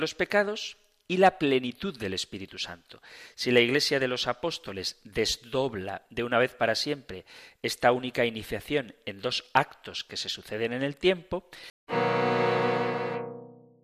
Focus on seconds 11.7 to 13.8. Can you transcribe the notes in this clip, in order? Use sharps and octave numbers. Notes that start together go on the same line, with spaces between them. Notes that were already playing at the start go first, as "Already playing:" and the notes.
B2 D#3 F#3 A#3 B3